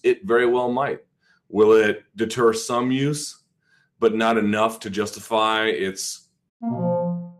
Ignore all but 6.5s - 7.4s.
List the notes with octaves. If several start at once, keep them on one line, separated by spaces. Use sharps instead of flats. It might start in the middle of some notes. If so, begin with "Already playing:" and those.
A#3
B2
F3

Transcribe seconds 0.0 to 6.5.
It very well might. Will it deter some use, but not enough to justify its